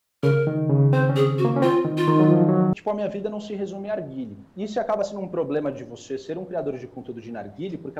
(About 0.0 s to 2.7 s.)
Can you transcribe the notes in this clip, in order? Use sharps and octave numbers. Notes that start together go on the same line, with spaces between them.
C#3 A#4
D#3
C#3
C4 C5
C#4
G#4
F#4
A#3
C#4
C4 F4
D#3
F4
D#3
F#3
F3
F#3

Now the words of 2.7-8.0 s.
tipo a minha vida não se resume a arguile. Isso acaba sendo um problema de você ser um criador de conteúdo de narguile, porque